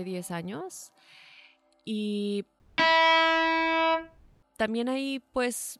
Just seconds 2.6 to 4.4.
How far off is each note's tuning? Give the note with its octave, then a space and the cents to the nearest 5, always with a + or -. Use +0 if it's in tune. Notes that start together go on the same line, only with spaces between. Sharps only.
E4 -20